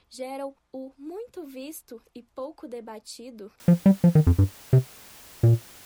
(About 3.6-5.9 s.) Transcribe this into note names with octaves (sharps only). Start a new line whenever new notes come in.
F3
G3
F3
D#3
F2
G2
C3
A#2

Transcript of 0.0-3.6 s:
geram o muito visto e pouco debatido